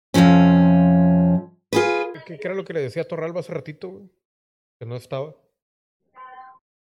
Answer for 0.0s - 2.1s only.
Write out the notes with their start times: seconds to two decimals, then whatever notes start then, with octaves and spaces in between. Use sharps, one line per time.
0.14 F2 G#2 C3 F3 C#4
1.73 F4 G#4 B4